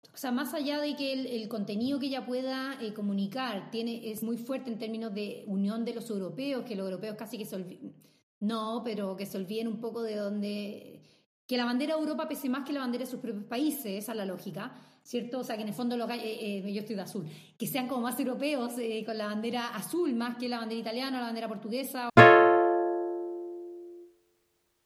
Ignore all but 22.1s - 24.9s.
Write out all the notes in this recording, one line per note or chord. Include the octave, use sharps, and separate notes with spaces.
F4 A4 C#5 D#5